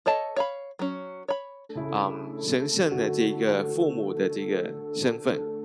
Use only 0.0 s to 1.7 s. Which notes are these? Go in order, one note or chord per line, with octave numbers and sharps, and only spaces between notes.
A4 C#5 D#5 A5
C#5 F5 B5
F#3 C#4
C#5 B5